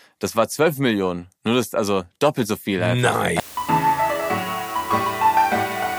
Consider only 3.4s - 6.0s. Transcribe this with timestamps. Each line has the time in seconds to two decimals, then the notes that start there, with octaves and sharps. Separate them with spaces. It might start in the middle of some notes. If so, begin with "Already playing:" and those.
3.57 B5
3.69 E2 C#3 E3 A5
3.84 A5
3.99 E5
4.10 D5
4.19 E5
4.30 A2 F#3 F#5
4.76 B5
4.91 A2 G3 C#6
5.06 B5
5.21 A5
5.37 G5
5.52 A2 G3 F#5
5.82 F#5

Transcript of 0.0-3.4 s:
Das war 12 Millionen. Nur das also doppelt so viel einfach. Nein.